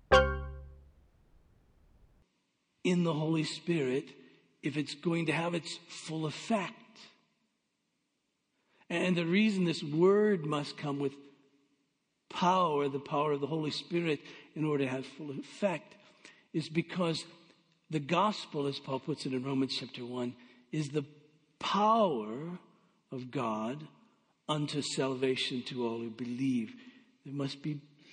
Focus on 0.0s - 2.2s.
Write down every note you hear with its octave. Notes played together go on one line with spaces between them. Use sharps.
C#2 G4 C5 C#6 F6 G6